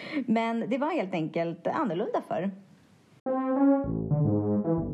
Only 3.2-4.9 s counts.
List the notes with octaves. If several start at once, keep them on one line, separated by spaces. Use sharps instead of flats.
C4
C#4
A1
D3
G#2
E3
G1